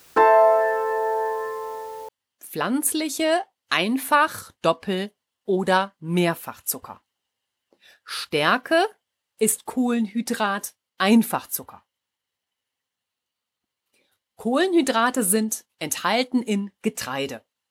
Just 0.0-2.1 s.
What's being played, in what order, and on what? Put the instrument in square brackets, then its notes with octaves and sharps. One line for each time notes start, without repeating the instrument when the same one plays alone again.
[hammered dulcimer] A4 C5 E5 A5